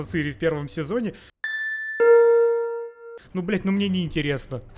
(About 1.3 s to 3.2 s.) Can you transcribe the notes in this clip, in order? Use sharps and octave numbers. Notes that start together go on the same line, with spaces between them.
A6
A#4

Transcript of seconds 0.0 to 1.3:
Цири в первом сезоне.